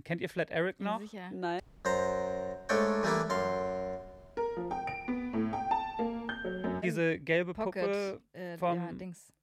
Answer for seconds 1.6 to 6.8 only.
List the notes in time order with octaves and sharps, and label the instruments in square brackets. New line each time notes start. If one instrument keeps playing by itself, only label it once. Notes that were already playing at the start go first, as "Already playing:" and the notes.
[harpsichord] F#2 C5 A#5
G#2 A3 D4 C#5 G5
E3 G3 A3 A#3 D4 E4
F#2 F5 C6
[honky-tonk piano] A#4
F3
G5
D7
B3
A2
G5
A5
A#3
G6
F#3
F#2